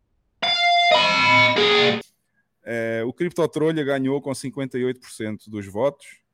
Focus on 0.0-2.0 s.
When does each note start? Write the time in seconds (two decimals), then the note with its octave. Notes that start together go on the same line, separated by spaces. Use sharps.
0.43 F5
0.91 D#5 B5
1.56 A#3 G#4